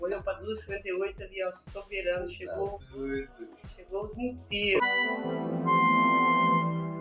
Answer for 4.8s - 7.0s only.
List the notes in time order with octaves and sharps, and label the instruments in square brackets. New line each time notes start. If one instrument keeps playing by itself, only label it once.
[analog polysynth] G3 B3 [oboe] B5
[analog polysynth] A3 C4
E3 G3
F3
[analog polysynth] F3 [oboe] C6
[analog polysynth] F3
F3
E3 G3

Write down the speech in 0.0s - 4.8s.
Correu pra 2,58 ali, ó, soberano, chegou, chegou inteiro.